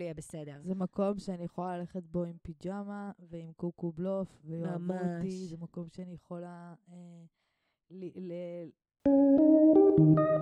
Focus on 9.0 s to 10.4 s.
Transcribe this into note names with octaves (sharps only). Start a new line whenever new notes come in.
C#4
D#4
G4
D#3
D#5